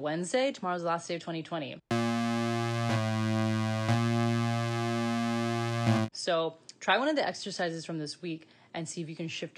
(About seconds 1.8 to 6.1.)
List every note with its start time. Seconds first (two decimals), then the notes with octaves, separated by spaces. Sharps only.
1.91 A#2
2.89 A2
3.89 A#2
5.87 A2